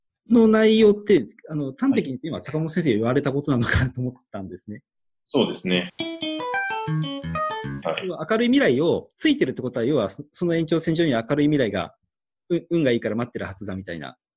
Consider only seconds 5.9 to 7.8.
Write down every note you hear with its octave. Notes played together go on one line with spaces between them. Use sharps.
E4
D#4
B4
G5
A4
D#3
C#4
E2
D#5
A4
C#2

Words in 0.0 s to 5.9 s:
の内容って、あの、端的に今坂本先生言われたことなのかなと思ったんですね。そうですね。